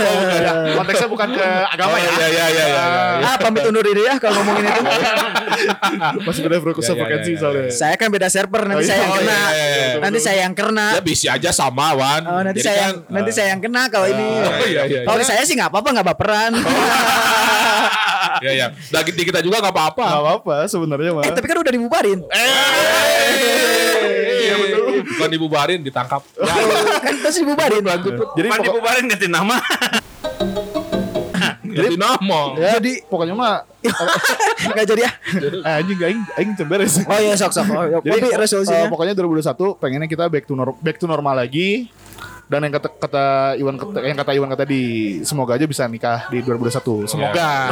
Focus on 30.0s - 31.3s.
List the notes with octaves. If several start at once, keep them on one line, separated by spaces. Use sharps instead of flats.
C4 D#5 G5 A#5
G3 F4 D#5 G5
G#4 D#5
D#4 E4 C#6
A#1 G2 A3 C4 G4 G5
F2 B2 G#3 B3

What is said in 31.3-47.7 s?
jadi nama. ya, Jadi pokoknya mah nggak jadi ya. eh, anjing aing aing cemberes. Oh iya sok sok. Oh, iya. Jadi Tapi eh, resolusinya. pokoknya 2021 pengennya kita back to nor- back to normal lagi. Dan yang kata kata Iwan kata, yang kata Iwan kata di semoga aja bisa nikah di 2021. Semoga.